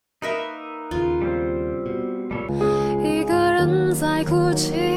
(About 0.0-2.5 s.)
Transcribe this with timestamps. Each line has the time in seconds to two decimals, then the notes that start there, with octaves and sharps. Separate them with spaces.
0.22 A#3 D#4 A#4 B4 D#5 E5
0.91 D#2 C#3 F4
1.22 G3 C4 C5
1.86 B2
2.31 B1 A#2 G3 A4 C#5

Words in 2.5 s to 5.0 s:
一个人在哭泣，